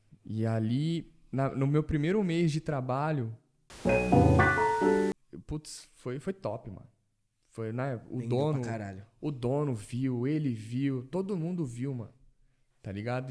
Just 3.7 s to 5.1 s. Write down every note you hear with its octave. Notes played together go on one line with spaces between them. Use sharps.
B1 C#5 D#7
F1 A2 C#3 B3 D4 G4
C#6 D6 F#6 A6 B6
A4 A#5
G3 D4 F#4 A4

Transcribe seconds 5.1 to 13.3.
putz, foi, foi top, mano. Foi, né? O Vendeu dono. pra caralho. O dono viu, ele viu, todo mundo viu, mano. Tá ligado?